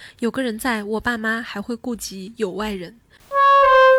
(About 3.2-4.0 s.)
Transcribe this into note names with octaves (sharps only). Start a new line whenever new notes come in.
C#5
C5